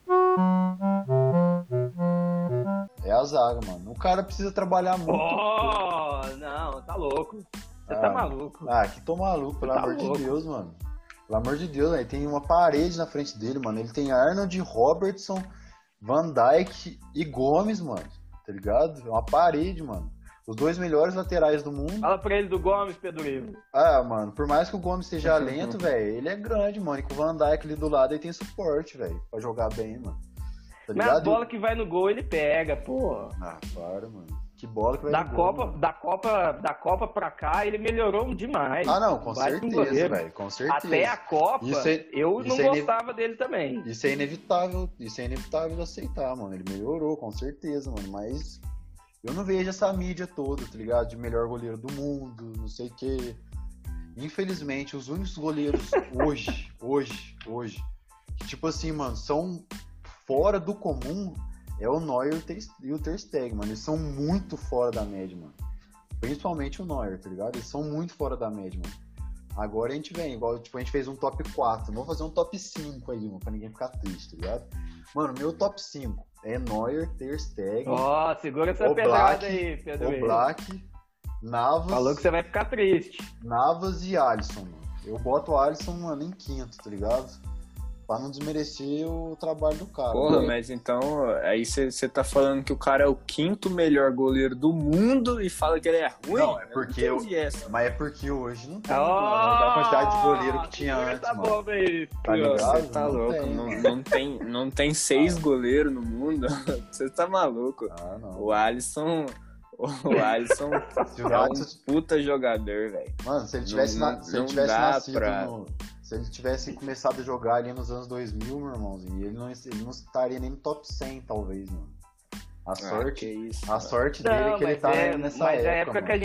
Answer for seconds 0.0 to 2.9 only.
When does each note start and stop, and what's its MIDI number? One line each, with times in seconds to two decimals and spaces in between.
0.10 0.36 66
0.37 0.71 54
0.79 0.98 55
1.06 1.27 48
1.32 1.58 53
1.70 1.85 47
1.94 2.46 53
2.49 2.60 47
2.65 2.81 55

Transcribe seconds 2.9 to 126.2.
É a zaga, mano. O cara precisa trabalhar muito. Oh, não, tá louco. Você tá Ah. maluco. Ah, que tô maluco, pelo Tá amor louco. de Deus, mano. Pelo amor de Deus, velho. Tem uma parede na frente dele, mano. Ele tem Arnold, Robertson, Van Dyke e Gomes, mano. Tá ligado? É uma parede, mano. Os dois melhores laterais do mundo. Fala pra ele do Gomes, Pedro Ivo. Ah, mano, por mais que o Gomes seja lento, velho, ele é grande, mano. E com o Van Dyke ali do lado, ele tem suporte, velho, pra jogar bem, mano. Tá Mas a bola que vai no gol, ele pega, pô. Ah, para, mano. Que bola que vai Da no gol, Copa, mano. da Copa, da Copa pra cá, ele melhorou demais. Ah, não, com certeza, velho, com certeza. Até a Copa, é- eu não é gostava dele também. Isso é inevitável, isso é inevitável de aceitar, mano. Ele melhorou, com certeza, mano. Mas eu não vejo essa mídia toda, tá ligado? De melhor goleiro do mundo, não sei o quê. Infelizmente, os únicos goleiros hoje, hoje, hoje, que tipo assim, mano, são fora do comum é o Neuer e o Ter- Stegen, mano. Eles são muito fora da média, mano. Principalmente o Neuer, tá ligado? Eles são muito fora da média, mano. Agora a gente vem, igual, tipo, a gente fez um top 4. Vamos fazer um top 5 aí, mano, pra ninguém ficar triste, tá ligado? Mano, meu top 5 é Neuer, Ter Stegen, Ó, segura essa O pedrada aí, Pedro. Black, Navas, Falou que você vai ficar triste. Navas e Alisson, mano. Eu boto o Alisson, mano, em quinto, tá ligado? Pra não desmerecer o trabalho do cara. Porra, né? mas então, aí você tá falando que o cara é o quinto melhor goleiro do mundo e fala que ele é ruim? Não, é porque eu... essa. Mas é porque hoje não tem mano, da quantidade de goleiro que tinha antes, essa mano. bomba aí. Tá ligado? Você tá Não louco, tem. não, não tem, não tem seis goleiros no mundo. Você tá maluco. Ah, não. O Alisson. O Alisson Se o é um Alisson- puta jogador, velho. Mano, se ele tivesse, Não- na- se ele tivesse nascido pra- no. Se ele tivesse começado a jogar ali nos anos 2000, meu irmãozinho, ele não, ele não estaria nem no top 100, talvez, mano. A Ah, sorte, que isso. a sorte dele é que ele mas tá é, nessa mas época. é a época que a mano.